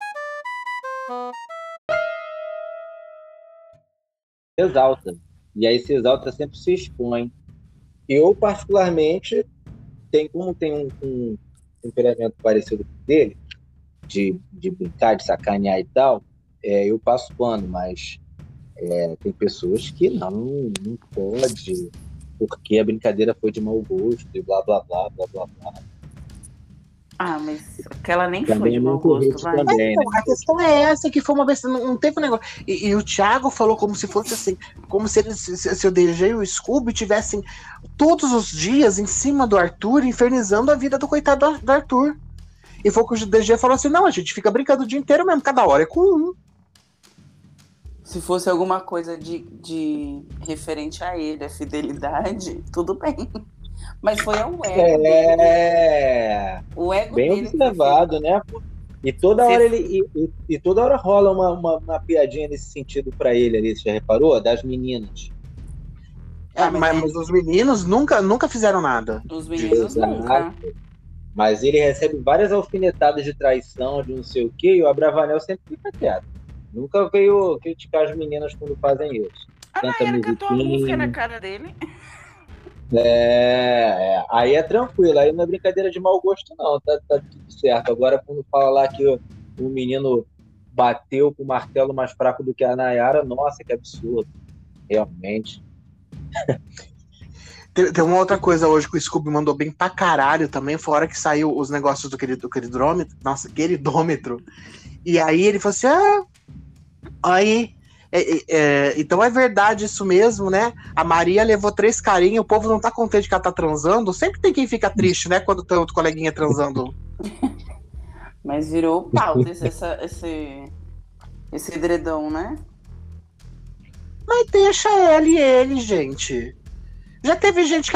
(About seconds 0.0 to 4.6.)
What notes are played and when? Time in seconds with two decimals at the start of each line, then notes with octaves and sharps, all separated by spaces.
0.01 G#5
0.15 D5
0.45 B5
0.66 B5
0.84 C5
1.09 B3
1.33 A#5
1.49 E5
1.89 D#5 E5 F6 C7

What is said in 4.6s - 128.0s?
exalta. E aí se exalta sempre se expõe. Eu, particularmente, tem como tem um, um temperamento parecido com dele, de, de brincar, de sacanear e tal, é, eu passo pano, mas é, tem pessoas que não, não pode porque a brincadeira foi de mau gosto e blá blá blá blá blá blá. Ah, mas aquela nem também foi de mau gosto, vai. Também, né? A questão é essa, que foi uma vez, não, teve um negócio. E, e, o Thiago falou como se fosse assim, como se, eles, se, se o DG e o Scooby tivessem todos os dias em cima do Arthur, infernizando a vida do coitado do, do Arthur. E foi o que o DG falou assim: não, a gente fica brincando o dia inteiro mesmo, cada hora é com um. Se fosse alguma coisa de, de referente a ele, a fidelidade, tudo bem. Mas foi ao ego. É. O ego bem dele observado, né? E toda hora ele e, e, toda hora rola uma, uma, uma piadinha nesse sentido para ele ali, você já reparou? Das meninas. É, mas, mas, os meninos nunca, nunca fizeram nada. Os meninos Exato. nunca. Mas ele recebe várias alfinetadas de traição, de não sei o quê, e o Abravanel sempre fica quieto. Nunca veio criticar as meninas quando fazem isso. Ah, Canta ele cantou a música na cara dele. É, é, aí é tranquilo, aí não é brincadeira de mau gosto, não, tá, tá tudo certo. Agora, quando fala lá que o, o menino bateu com o martelo mais fraco do que a Nayara, nossa, que absurdo. Realmente. Tem, tem, uma outra coisa hoje que o Scooby mandou bem pra caralho também, fora que saiu os negócios do, querido, do queridômetro. Nossa, queridômetro. E aí ele falou assim: ah, Aí, é, é, então é verdade isso mesmo, né? A Maria levou três carinhos, o povo não tá contente que ela tá transando. Sempre tem quem fica triste, né? Quando tem outro coleguinha transando. Mas virou pau esse, esse, esse edredom, né? Mas deixa ela e ele, gente. Já teve gente que